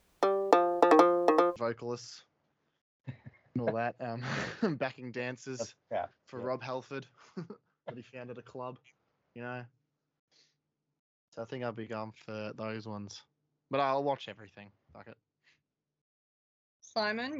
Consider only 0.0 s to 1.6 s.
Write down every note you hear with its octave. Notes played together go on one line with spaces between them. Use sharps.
G3
F3
F3
D#3
F3
D#3
F3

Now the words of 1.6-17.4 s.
vocalists and all that, um, backing dancers That's crap. for Yeah. Rob Halford that he found at a club, you know. So I think I'll be going for those ones, but I'll watch everything. Fuck it. Simon,